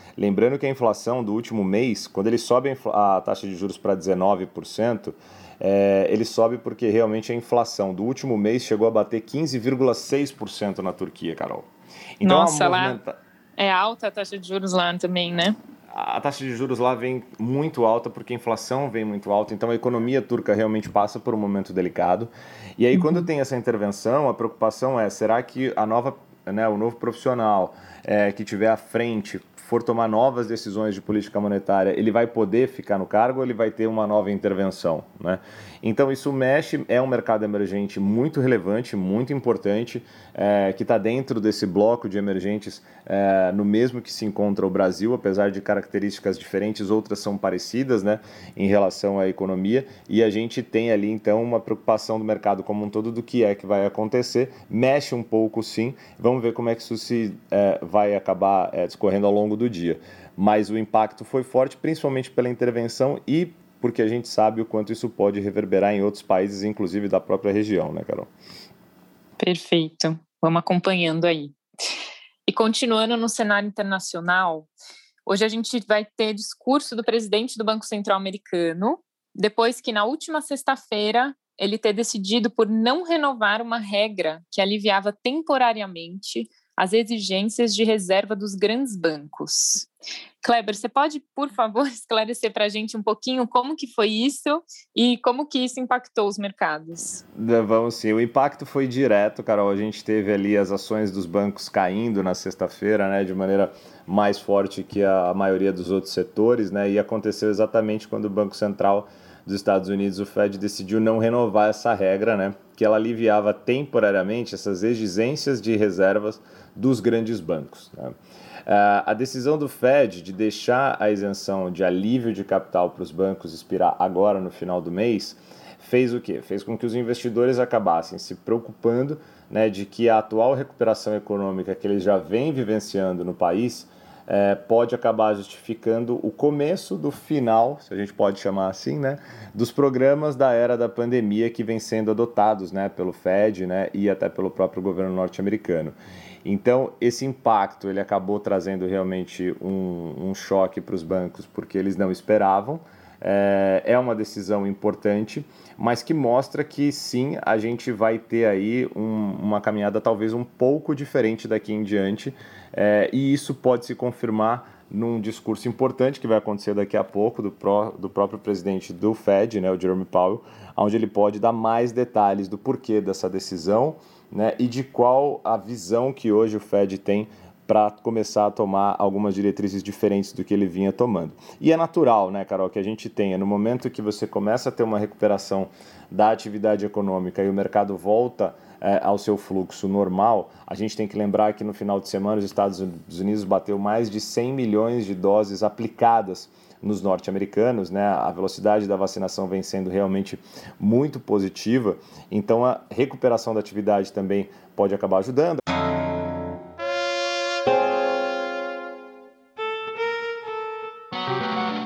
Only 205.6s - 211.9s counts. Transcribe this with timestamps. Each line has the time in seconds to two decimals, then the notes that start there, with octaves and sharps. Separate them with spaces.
205.67 F2 D3 F#3 E4 D#5 F5
206.80 F4 C#5
207.67 C4 F4 G#4 C5
209.57 A4
209.97 A#4
210.43 A4
211.13 F#3 B3 F#5
211.27 C3 F#4 G4 F#5 D6
211.41 A3 A#3 B4
211.56 F#5
211.70 D4